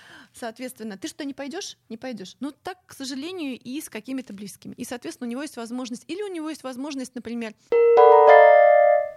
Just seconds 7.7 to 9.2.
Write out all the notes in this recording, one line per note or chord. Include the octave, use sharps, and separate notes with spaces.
A#4
A4 D5 F#5 B5
A#5
D5 D#5 F5 A6 C7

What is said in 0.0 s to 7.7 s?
Соответственно, ты что, не пойдешь? Не пойдешь. Ну, так, к сожалению, и с какими-то близкими. И, соответственно, у него есть возможность, или у него есть возможность, например,